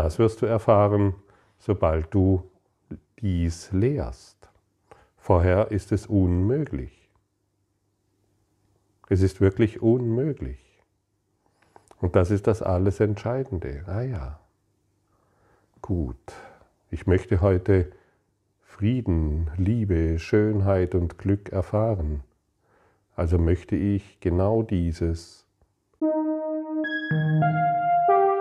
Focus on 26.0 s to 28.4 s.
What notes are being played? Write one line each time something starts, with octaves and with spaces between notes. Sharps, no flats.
D#4
G#6
D#3
D#3
F5
G4